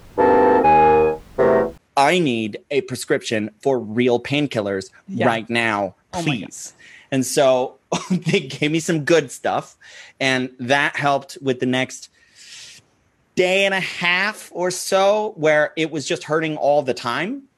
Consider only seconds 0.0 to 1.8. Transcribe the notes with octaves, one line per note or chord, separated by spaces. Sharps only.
D2 G2 A#3 C4 D#4 A5
D#2 G#5
E2 C3 F#3 A3 A#4